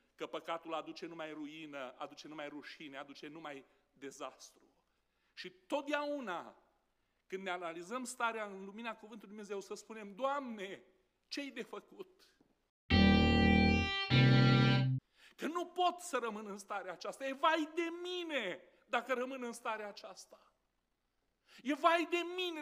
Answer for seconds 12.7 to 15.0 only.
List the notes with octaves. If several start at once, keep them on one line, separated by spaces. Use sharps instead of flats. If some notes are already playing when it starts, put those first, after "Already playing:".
D#1 E2 G3 G4
D#1 C3 G3